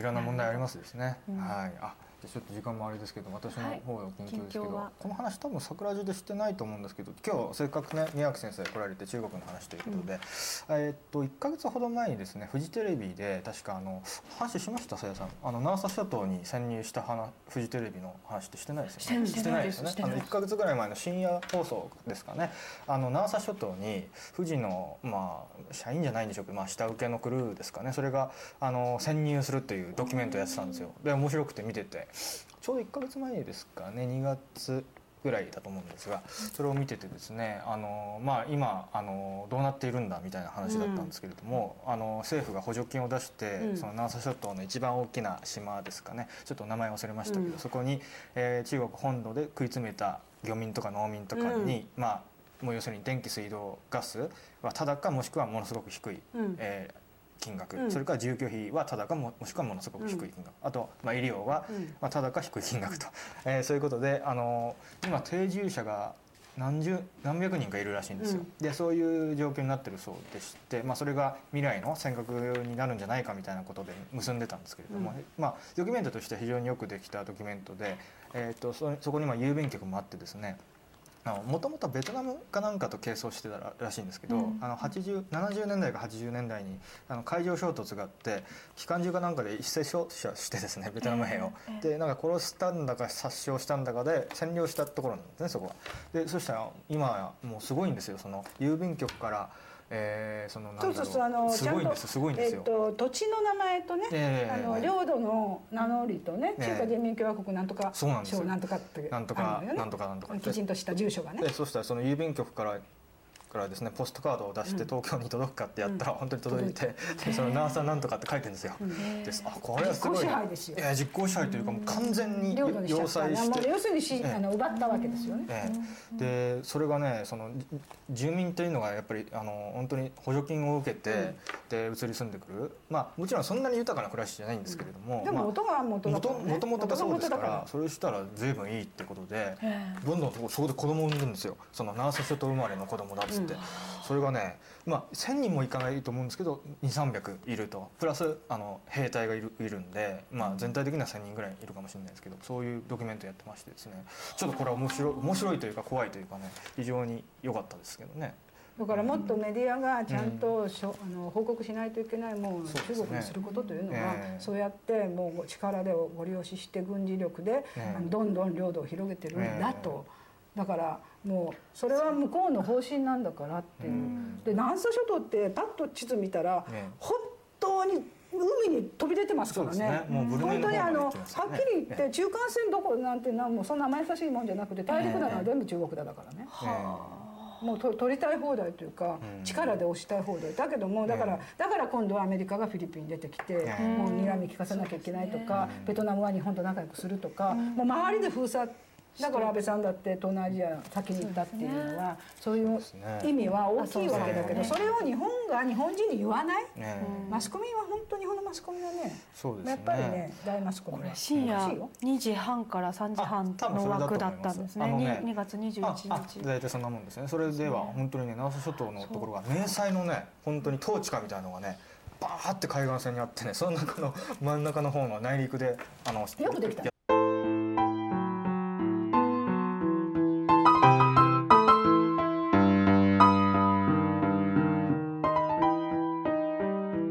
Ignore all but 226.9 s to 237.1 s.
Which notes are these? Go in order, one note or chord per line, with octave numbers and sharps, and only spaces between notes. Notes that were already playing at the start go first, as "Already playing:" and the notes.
A2 A4 C5
A2
A2 G5 B5
F#3
F#3
A2
B3 A5 C6
F#3
E3
E3
E3 A5 C6
B5 D#6
C6
C3 G5 B5
B5 D#6
E3 C6 E6
A3 B5 D#6
C6 E6
E3
E4
G2
G2
G2 B5 D#6
G2
D#3
G2
D#3
D#3
D#4 C6
B5
A5
E3 G5 B5
E3
D#4
G3
E3